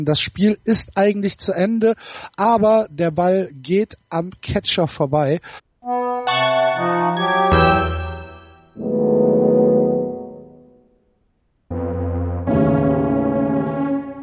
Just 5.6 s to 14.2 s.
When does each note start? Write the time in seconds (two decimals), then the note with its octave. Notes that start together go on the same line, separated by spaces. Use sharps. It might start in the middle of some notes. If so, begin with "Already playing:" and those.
5.85 B3
6.27 C3 F#5 A5 C#6
6.76 F3 D#4
7.17 F#3 G4 G#6
7.52 E2 E6 G6
8.78 D#2 A2 F#3 G#3 A3 B3
11.70 F2 B3
12.47 A1 D#2 C#3 C#4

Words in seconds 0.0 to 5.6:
Das Spiel ist eigentlich zu Ende, aber der Ball geht am Catcher vorbei.